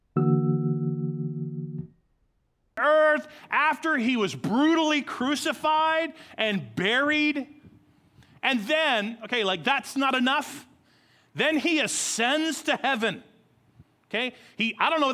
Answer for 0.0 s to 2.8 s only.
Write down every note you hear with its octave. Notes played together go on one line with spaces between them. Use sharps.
D3 E3 A#3 F#4 E6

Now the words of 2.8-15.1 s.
earth after he was brutally crucified and buried. And then, okay, like that's not enough. Then he ascends to heaven. Okay? He, I don't know what